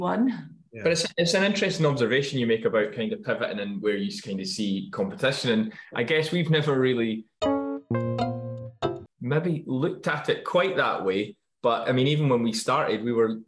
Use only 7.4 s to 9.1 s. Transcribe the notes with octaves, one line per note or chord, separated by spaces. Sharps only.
C#4 A4 D#5 B5
A#2 C5
B3 F5
C3 F3 E4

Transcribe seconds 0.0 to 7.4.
one yeah. But it's, it's an interesting observation you make about kind of pivoting and where you kind of see competition. And I guess we've never really